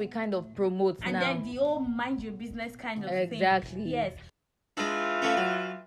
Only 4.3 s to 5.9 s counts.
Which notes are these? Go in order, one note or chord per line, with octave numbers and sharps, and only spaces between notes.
E3 G#3 D4 F4
F3 A3 C#4
F#3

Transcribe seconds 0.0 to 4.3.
we kind of promote and now. then the whole mind your business kind of Exactly. thing. Yes.